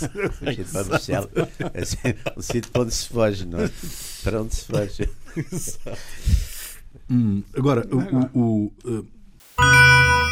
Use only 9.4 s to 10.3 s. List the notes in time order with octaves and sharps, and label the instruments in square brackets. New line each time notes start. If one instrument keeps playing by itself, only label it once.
[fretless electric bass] D#2 C3 C#4 [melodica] B4 B5 [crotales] D#6 F#6
[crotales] D7
[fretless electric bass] D#2